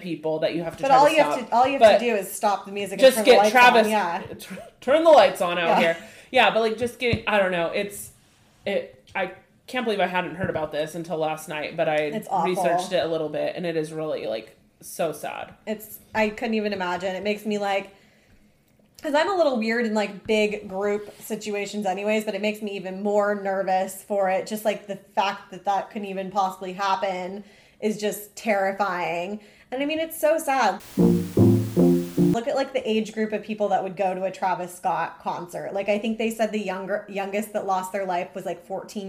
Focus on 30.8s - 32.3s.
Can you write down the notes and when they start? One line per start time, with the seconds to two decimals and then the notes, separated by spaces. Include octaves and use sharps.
30.97 G2 F3 A#3
31.37 A2 G3 C4 F4
31.76 F3 C4 F4
32.17 D3 F3